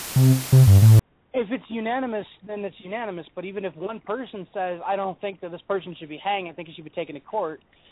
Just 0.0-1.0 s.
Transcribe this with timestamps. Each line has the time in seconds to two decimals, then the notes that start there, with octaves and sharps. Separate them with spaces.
0.16 C3
0.52 C3
0.67 G2
0.82 A2